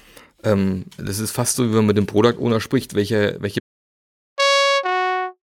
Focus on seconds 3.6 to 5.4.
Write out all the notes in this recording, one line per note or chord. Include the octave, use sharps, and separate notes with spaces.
C#5
F#4